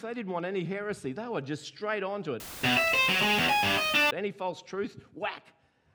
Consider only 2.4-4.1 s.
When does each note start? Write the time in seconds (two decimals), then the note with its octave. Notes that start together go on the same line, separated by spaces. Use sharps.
2.64 B2
2.77 E5
2.94 C5
3.09 F#3
3.22 G#3
3.38 E2
3.49 G#5
3.63 G2
3.77 D#5
3.95 D4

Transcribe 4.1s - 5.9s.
Any false truth, whack.